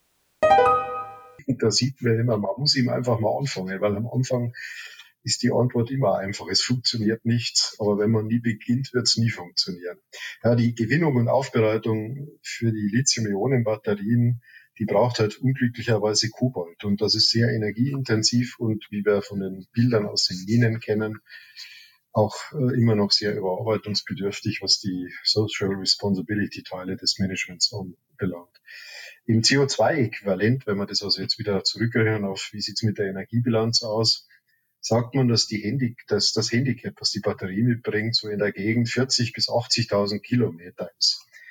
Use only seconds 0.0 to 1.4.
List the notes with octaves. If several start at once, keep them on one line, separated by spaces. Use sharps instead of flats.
D#5
G5
B4
D#6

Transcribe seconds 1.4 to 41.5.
das sieht man immer, man muss ihm einfach mal anfangen, weil am Anfang ist die Antwort immer einfach. Es funktioniert nicht, aber wenn man nie beginnt, wird es nie funktionieren. Ja, die Gewinnung und Aufbereitung für die Lithium-Ionen-Batterien, die braucht halt unglücklicherweise Kobalt und das ist sehr energieintensiv und wie wir von den Bildern aus den Minen kennen, auch äh, immer noch sehr überarbeitungsbedürftig, was die Social Responsibility Teile des Managements anbelangt. Im CO2-Äquivalent, wenn wir das also jetzt wieder zurückrechnen auf, wie sieht's mit der Energiebilanz aus, sagt man, dass, die Handy, dass das Handicap, was die Batterie mitbringt, so in der Gegend 40 bis 80.000 Kilometer ist.